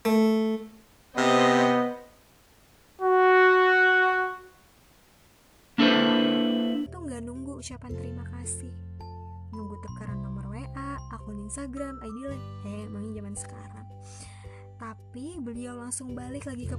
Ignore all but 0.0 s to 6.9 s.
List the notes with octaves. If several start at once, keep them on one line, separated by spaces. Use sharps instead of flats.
A3
C3 B3 C5 D#5
F#4
A#3 D4 E4 A4 B4 C5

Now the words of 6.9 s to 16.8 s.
tuh nggak nunggu ucapan terima kasih, nunggu tukeran nomor WA, akun Instagram, ID lain. Eh, emangnya zaman sekarang. Tapi beliau langsung balik lagi ke